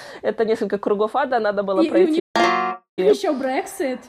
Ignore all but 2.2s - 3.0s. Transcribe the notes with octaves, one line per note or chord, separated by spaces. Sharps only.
F#3 A#3 F4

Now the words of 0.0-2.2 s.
Это несколько кругов ада надо было и, пройти.